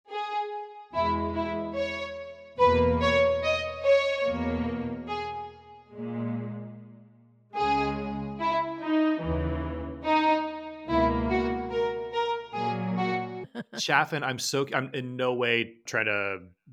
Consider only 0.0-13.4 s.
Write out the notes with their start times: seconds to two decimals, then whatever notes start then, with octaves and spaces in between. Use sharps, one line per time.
0.10 G#4
0.93 E2 B2 G#3 E4
1.35 E4
1.76 C#5
2.59 E2 B2 A#3 B4
3.01 C#5
3.43 D#5
3.84 C#5
4.25 E2 B2 A#3
5.08 G#4
5.91 A#2 G#3
7.56 C#2 C#3 G#3 G#4
8.40 E4
8.82 D#4
9.22 D#2 C#3 E3
10.05 D#4
10.88 C#2 B2 A#3 E4
11.29 F#4
11.71 A#4
12.13 A#4
12.54 A#2 F#3 A#3 G#4
12.96 F#4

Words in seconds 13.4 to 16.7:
Chaffin, I'm so I'm in no way trying to